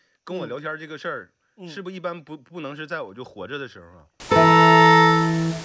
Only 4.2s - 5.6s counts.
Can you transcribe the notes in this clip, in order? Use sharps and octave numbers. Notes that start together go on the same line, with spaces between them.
E3 A4 B4 A#5